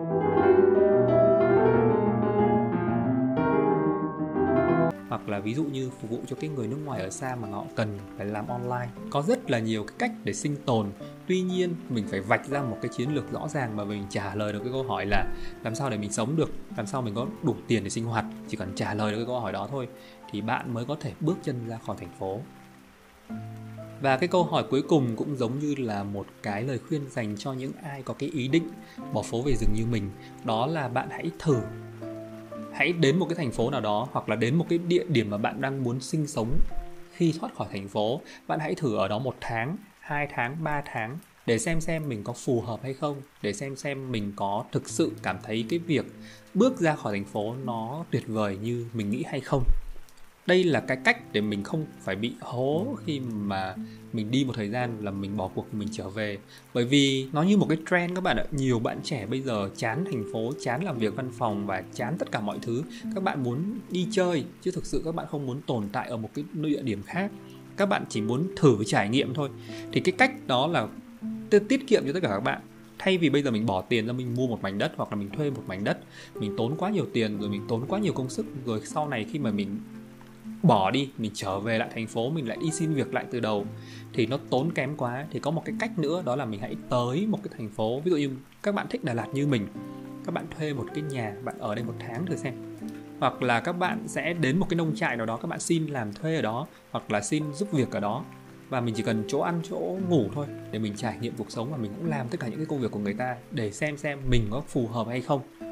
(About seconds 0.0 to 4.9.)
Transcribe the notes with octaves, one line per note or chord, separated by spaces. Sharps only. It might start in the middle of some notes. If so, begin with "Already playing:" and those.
Already playing: E3
G2 G4
G#4
G2
F4 G4
G3 F#4
G3
G3 D#4
B2
G3 E4
G3
B2 F4
G4
B2 A4
A#4
A#2 A4
G#3
A#2
G#3
A#2 G#4
A#2
F3
A#2
C3
C3
D#3 A#4
G3 G#4
D#3
D#3
D#3
D#3
F2 G4
E4
C3 F4
E3 F4